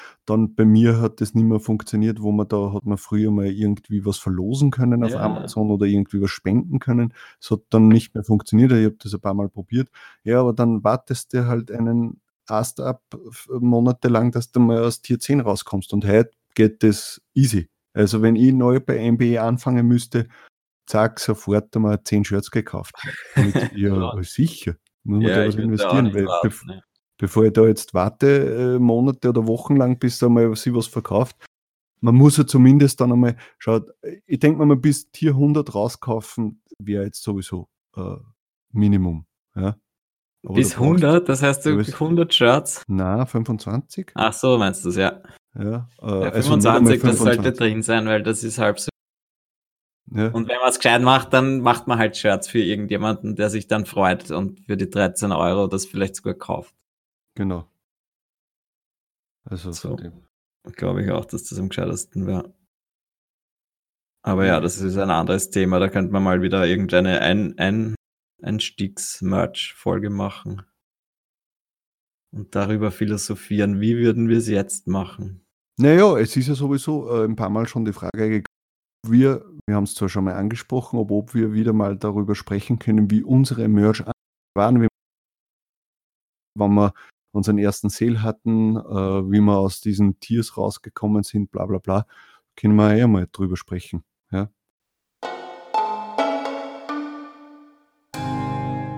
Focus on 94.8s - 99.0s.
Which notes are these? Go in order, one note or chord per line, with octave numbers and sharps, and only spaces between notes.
F3 F#4
G#3 A5
C#4 D4 E5
C#5
D4
G#1 C3 D#3 C4 G#5